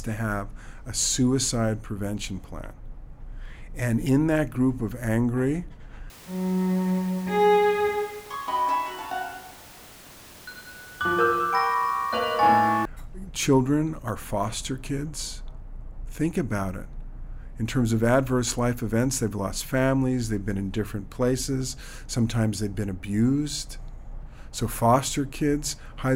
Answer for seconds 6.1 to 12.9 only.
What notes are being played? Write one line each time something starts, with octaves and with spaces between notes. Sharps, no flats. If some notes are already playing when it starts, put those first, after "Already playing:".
F#3
G#4
C#5 C6 C#6 D#6
F#4 G4 D#5 B5
D#4 E5 G#5 C#6
F#4 F#5 A#5
F5 A5
F#4 F5 F#5
F#6
F3 D6 F#6
A#4 E6 G6
G5 B5 C#6 A#6 D7
A#3 B4 D#5 F#6 F7
A2 G#5 C#6 A6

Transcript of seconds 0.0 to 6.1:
to have a suicide prevention plan. And in that group of angry